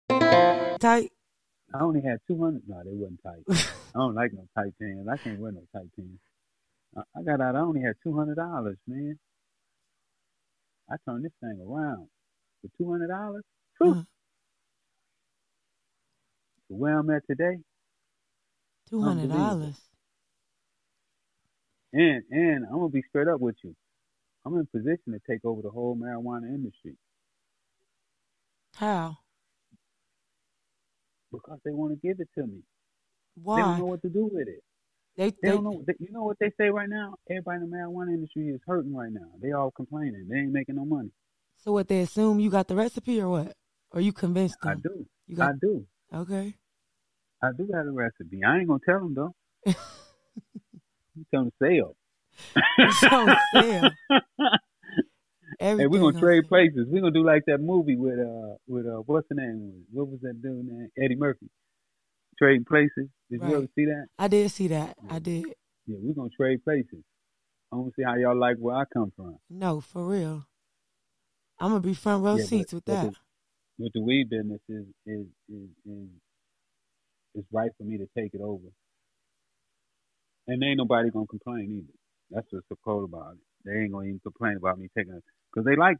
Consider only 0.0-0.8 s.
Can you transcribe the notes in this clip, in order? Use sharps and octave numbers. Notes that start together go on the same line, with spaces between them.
C4
E4
F3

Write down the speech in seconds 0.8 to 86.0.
tight? I only had two hundred. No, they wasn't tight. I don't like no tight pants. I can't wear no tight pants. I, I got out. I only had two hundred dollars, man. I turned this thing around for two hundred dollars. Uh, Where I'm at today, Two hundred dollars. and and I'm gonna be straight up with you. I'm in position to take over the whole marijuana industry How? Because they want to give it to me. They don't know what to do with it. They, They they, don't know. They, you know what they say right now? Everybody in the marijuana industry is hurting right now. They all complaining. They ain't making no money. so what? They assume you got the recipe or what? Or you convinced them? I do. You got... I do. okay. I do got a recipe. I ain't gonna tell them though. you tell them to sell. It's on sale. Hey, we're gonna trade places. We're gonna do like that movie with uh with uh what's the name? What was that dude name? Eddie Murphy. Trading places. Did Right. you ever see that? I did see that. I did. Yeah, we're gonna trade places. I want to see how y'all like where I come from. No, for real. I'm gonna be front row Yeah, but- seats with but that. the- With the weed business is is is is it's right for me to take it over. And ain't nobody gonna complain either. That's what's so cool about it. They ain't gonna even complain about me taking because they like